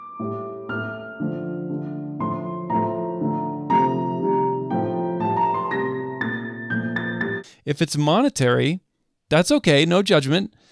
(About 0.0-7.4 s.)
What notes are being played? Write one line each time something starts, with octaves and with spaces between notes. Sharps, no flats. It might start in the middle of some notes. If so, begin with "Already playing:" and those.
Already playing: D6
A2 G3
A2 A3 F6
D3 F3 A3
D3 A3
A2 F3 A3 C6
A2 F3 A3 A#5
D3 A3
C3 F3 A3 A#5
C3 D#3 G3
A2 F3 A3 G5
A2 G3 A5
A#5
C6
C3 G3 A#6
A#2 A3 A6
A#2 F3 A3 G6
A6
A2 G3 A6